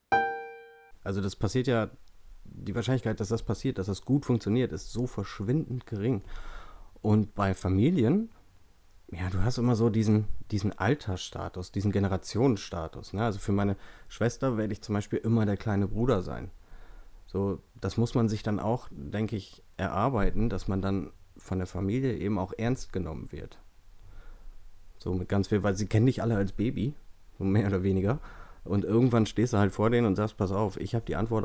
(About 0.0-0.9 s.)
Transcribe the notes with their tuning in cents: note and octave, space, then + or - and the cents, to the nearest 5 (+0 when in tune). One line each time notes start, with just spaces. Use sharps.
A#4 -10 G5 +0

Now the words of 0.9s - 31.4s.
Also das passiert ja, die Wahrscheinlichkeit, dass das passiert, dass das gut funktioniert, ist so verschwindend gering. Und bei Familien, ja, du hast immer so diesen, diesen Altersstatus, diesen Generationenstatus. Ne? Also für meine Schwester werde ich zum Beispiel immer der kleine Bruder sein. So, das muss man sich dann auch, denke ich, erarbeiten, dass man dann von der Familie eben auch ernst genommen wird. So mit ganz viel, weil sie kennen dich alle als Baby, so mehr oder weniger. Und irgendwann stehst du halt vor denen und sagst, pass auf, ich habe die Antwort